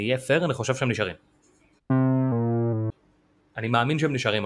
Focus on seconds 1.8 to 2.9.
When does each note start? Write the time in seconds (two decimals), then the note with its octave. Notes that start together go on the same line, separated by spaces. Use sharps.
1.90 C3
2.32 A#2
2.73 A2